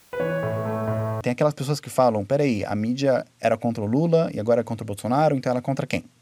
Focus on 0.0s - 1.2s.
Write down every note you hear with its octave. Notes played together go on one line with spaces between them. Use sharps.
B4
E3 C#5
A2
A3
A2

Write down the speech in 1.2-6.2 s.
Tem aquelas pessoas que falam, peraí, a mídia era contra o Lula e agora é contra o Bolsonaro, então ela é contra quem?